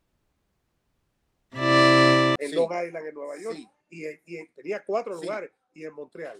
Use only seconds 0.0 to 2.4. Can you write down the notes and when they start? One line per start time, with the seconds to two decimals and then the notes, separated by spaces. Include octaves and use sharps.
1.56 C3 E4 D5